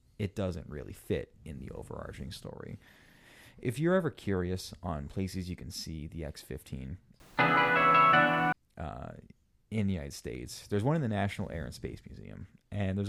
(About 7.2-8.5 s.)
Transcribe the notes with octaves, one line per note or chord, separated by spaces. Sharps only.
C#3 E3 B3 D4 E4 G#4
B4 D5
C#5 E5
C#5 E5
E3 B3 D4 D5 F#5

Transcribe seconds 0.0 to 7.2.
it doesn't really fit in the overarching story. If you're ever curious on places you can see the X 15